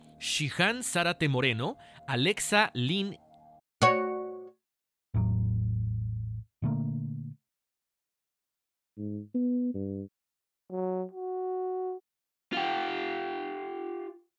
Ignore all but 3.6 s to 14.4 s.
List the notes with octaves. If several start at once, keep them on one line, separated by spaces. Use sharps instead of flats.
F#4 C#5
A1 E2 A2 F#3
A#2 D3 A3 A#3
G#2
B3
G2
F#3
F#4
F4 G4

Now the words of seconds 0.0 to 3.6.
Shihan Zárate Moreno, Alexa Lin